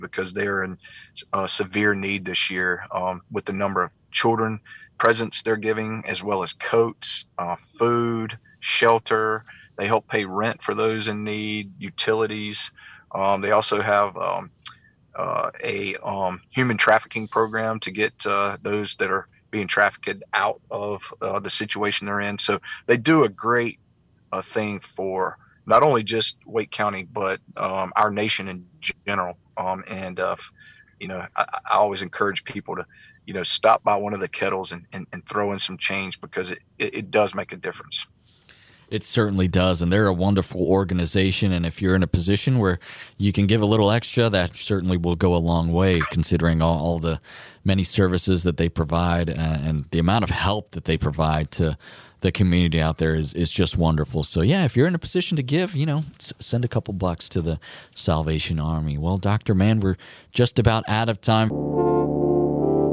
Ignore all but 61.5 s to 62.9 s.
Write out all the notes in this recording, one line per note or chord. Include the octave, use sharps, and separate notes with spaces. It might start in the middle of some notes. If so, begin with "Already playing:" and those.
Already playing: D2 D3 F3 C4
F4 A4
F4
E4 G4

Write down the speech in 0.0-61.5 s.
because they're in uh, severe need this year um, with the number of children presents they're giving, as well as coats, uh, food, shelter. They help pay rent for those in need, utilities. Um, they also have um, uh, a um, human trafficking program to get uh, those that are being trafficked out of uh, the situation they're in. So they do a great uh, thing for not only just Wake County, but um, our nation in general. Um, and uh, you know, I, I, always encourage people to, you know, stop by one of the kettles and, and, and throw in some change because it, it, it does make a difference. It certainly does. And they're a wonderful organization. And if you're in a position where you can give a little extra, that certainly will go a long way, considering all, all the many services that they provide uh, and the amount of help that they provide to the community out there is, is just wonderful. So, yeah, if you're in a position to give, you know, s- send a couple bucks to the Salvation Army. Well, Dr. Mann, we're just about out of time